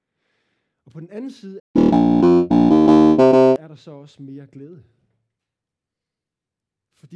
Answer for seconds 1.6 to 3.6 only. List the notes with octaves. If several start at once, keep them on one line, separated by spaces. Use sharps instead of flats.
D#1
A#1
F2
A#1
D#2
D#2
C3
C3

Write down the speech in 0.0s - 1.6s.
Og på den anden side